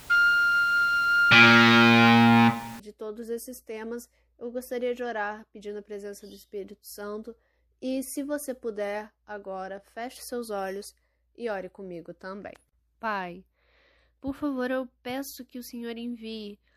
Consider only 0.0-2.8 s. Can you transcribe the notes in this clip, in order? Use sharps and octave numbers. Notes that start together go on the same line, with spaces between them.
F6
A#2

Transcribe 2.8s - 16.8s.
de todos esses temas. Eu gostaria de orar pedindo a presença do Espírito Santo. E se você puder, agora feche seus olhos e ore comigo também. Pai, por favor, eu peço que o Senhor envie